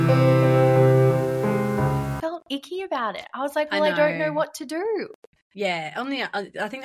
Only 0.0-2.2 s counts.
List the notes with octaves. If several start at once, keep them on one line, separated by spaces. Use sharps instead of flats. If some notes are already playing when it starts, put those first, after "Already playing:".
Already playing: C3 E3
C4
C4
C3
C3
G#3
C#2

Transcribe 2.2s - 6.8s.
felt icky about it. I was like, well, I, I don't know what to do. Yeah, on the I think